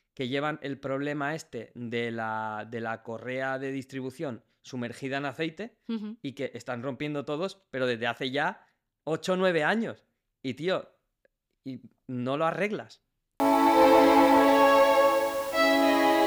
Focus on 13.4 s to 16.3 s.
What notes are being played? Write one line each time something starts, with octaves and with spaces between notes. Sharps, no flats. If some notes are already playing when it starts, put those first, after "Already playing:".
Already playing: C#4 E4 A4
C5
C#5
C#4 E4 G#4 E5
D#5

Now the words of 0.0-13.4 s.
que llevan el problema este de la, de la correa de distribución sumergida en aceite y que están rompiendo todos, pero desde hace ya 8 o 9 años. Y tío, y no lo arreglas.